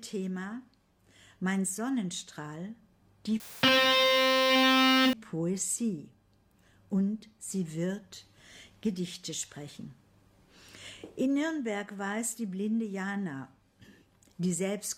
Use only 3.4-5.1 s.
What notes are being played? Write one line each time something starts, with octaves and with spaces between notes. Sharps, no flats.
C4 C5